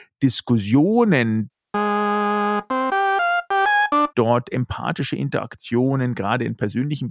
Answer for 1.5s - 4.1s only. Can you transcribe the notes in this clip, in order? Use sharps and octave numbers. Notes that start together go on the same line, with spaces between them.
G#3
C4
G4
F5
G4
G#5
D4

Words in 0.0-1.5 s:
Diskussionen,